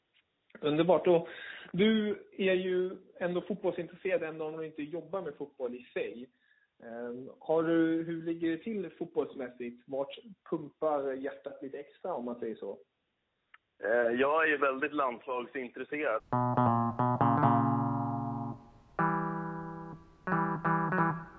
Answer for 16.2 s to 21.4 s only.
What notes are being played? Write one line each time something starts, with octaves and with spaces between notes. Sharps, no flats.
B2
B2
A#2
B2
A#2 C#3
D3
A#2 C#3
E3 G3
F#3
E3 G3
E3 G3
F#3
E3 G3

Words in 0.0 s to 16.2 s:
Underbart. Och du är ju ändå fotbollsintresserad även om du inte jobbar med fotboll i sig. Ehm, Har du, hur ligger det till fotbollsmässigt? Vart pumpar hjärtat lite extra om man säger så? Eh, jag är ju väldigt landslagsintresserad.